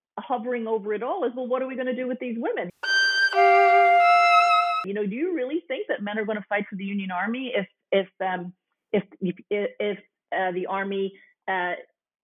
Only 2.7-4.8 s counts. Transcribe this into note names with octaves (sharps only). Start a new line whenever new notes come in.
G6
G4 F5
E6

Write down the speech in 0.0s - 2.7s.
hovering over it all is, well, what are we going to do with these women?